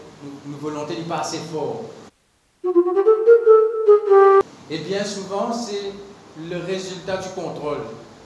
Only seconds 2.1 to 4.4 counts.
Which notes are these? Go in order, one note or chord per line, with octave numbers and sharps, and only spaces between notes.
F#4
F4
F#4
G4
A4
A#4
A4
G#4
G4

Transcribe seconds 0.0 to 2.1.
nos volonté n'est pas assez fort.